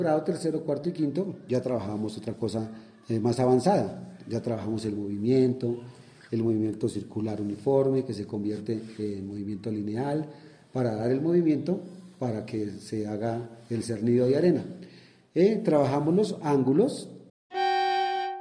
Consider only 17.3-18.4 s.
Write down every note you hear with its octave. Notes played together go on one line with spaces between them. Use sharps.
F#4 G5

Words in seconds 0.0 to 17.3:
grado tercero, cuarto y quinto ya trabajamos otra cosa más avanzada, ya trabajamos el movimiento, el movimiento circular uniforme que se convierte en movimiento lineal para dar el movimiento para que se haga el cernido de arena. Eh, trabajamos los ángulos,